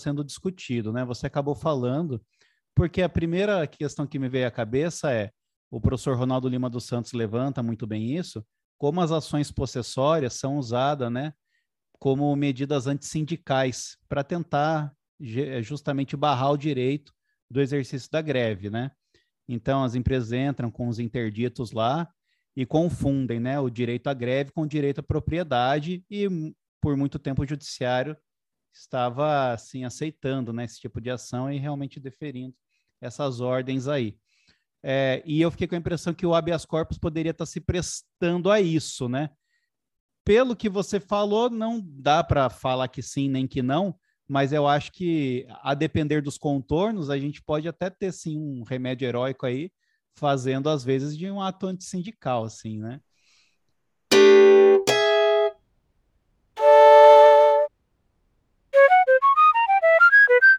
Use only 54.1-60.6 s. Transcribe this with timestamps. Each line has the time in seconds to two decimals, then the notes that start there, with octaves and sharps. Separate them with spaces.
54.11 A3 D4 G4 B4
54.87 G#4 E5
56.62 A4 D5
58.74 C#5
58.90 F#5
59.07 C5
59.22 C#6
59.36 D#6
59.54 A#5
59.68 G5
59.82 E5
60.00 F6
60.11 G#6
60.29 B4
60.42 G6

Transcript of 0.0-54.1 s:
sendo discutido, né? Você acabou falando, porque a primeira questão que me veio à cabeça é o professor Ronaldo Lima dos Santos levanta muito bem isso, como as ações possessórias são usadas, né, como medidas antissindicais para tentar justamente barrar o direito do exercício da greve, né? Então as empresas entram com os interditos lá e confundem, né, o direito à greve com o direito à propriedade e por muito tempo o judiciário estava assim aceitando, né, esse tipo de ação e realmente deferindo essas ordens aí. É, e eu fiquei com a impressão que o habeas corpus poderia estar se prestando a isso, né? Pelo que você falou, não dá para falar que sim nem que não, mas eu acho que, a depender dos contornos, a gente pode até ter sim um remédio heróico aí, fazendo às vezes de um ato antissindical, assim, né?